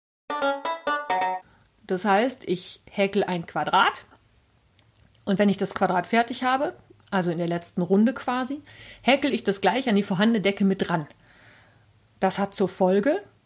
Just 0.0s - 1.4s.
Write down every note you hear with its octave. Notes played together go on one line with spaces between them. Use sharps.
D4
C#4
E4
D4
F#3
F#3